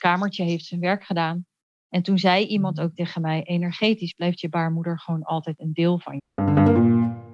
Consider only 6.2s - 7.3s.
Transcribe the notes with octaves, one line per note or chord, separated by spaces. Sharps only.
G2
D3
G2
A#3
A#2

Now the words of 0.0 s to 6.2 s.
kamertje heeft zijn werk gedaan. En toen zei iemand ook tegen mij, energetisch blijft je baarmoeder gewoon altijd een deel van